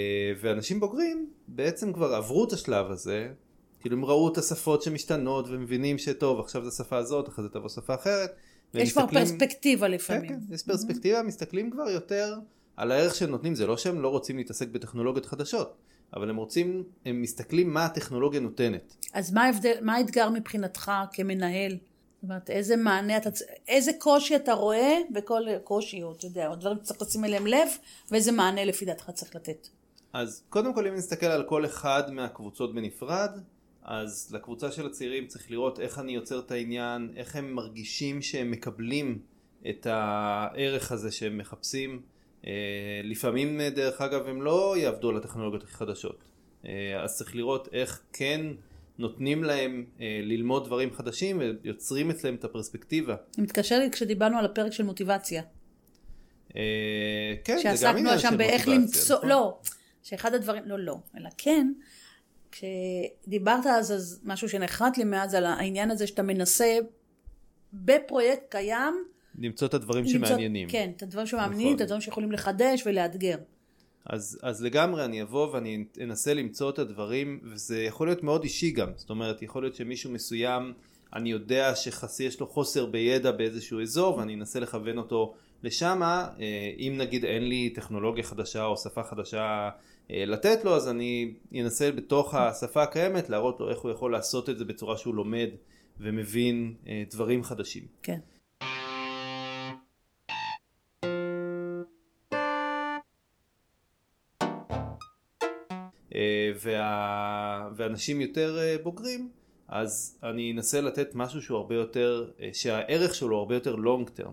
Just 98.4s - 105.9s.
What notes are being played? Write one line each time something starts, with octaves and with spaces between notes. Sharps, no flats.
C3
A5 A#5
F3
D4 C5 D5
E3 G3 A#3 D4 D#4 F#4
D#2 A2 D3 C4
D#6
E4 F4 A#4 A5
F#3